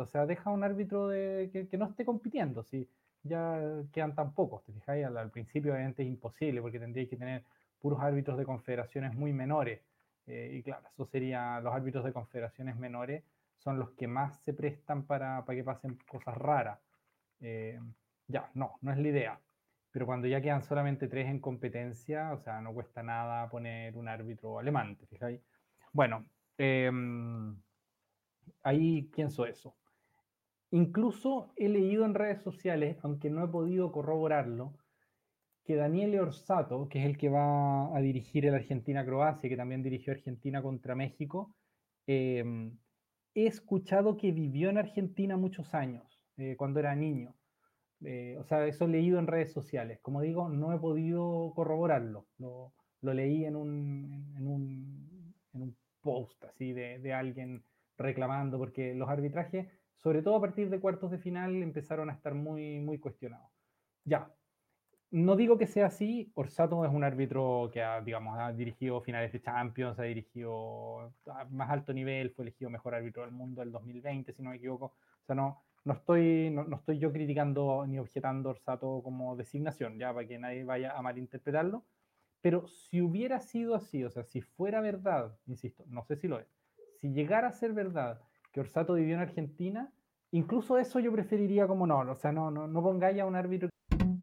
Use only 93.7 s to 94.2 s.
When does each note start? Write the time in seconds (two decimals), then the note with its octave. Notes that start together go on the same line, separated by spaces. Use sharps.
93.91 E3
94.00 F#3